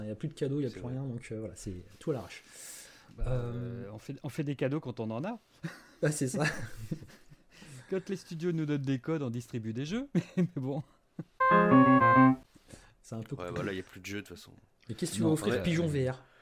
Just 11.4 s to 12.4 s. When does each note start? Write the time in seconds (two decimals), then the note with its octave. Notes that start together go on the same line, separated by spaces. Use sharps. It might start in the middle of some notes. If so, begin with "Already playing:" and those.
Already playing: C5
11.51 F3 G#3
11.71 C3 C#5
11.86 C3
12.00 A#2 C5
12.16 C3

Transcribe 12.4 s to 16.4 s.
C'est un peu. Ouais, voilà, il n'y a plus de jeux de toute façon. Mais qu'est-ce que tu vas offrir ouais, Pigeon VR